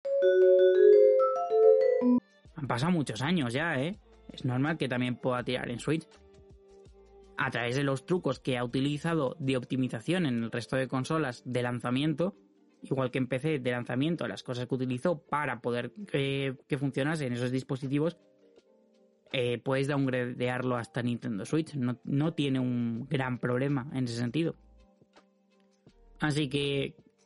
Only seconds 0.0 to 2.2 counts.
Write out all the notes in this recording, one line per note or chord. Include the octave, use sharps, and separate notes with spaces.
C#5
F#4
C#5
F#4
G#4
C5
E6
F5
A4
C5
B4
B3